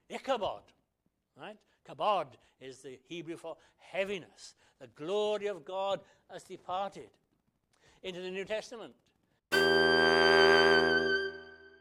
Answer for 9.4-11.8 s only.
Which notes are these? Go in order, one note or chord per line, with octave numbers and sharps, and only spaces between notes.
E2 G4 G6